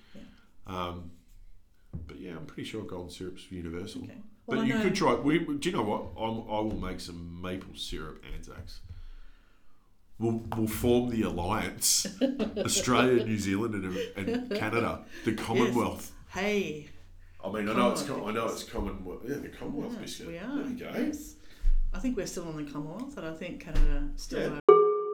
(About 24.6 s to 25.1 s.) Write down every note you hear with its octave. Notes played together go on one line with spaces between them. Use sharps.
G#4